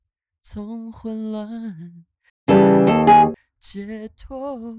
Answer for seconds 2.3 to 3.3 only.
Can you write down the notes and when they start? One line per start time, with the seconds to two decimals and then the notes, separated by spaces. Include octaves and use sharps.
2.48 C#3 E3 G3 A4
2.87 D#2 A4
3.07 G#4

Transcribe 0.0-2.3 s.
从混乱